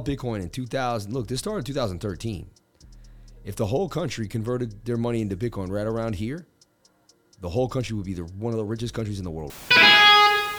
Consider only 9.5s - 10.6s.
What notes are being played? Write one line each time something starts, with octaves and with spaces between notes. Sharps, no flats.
B4
E4
G#4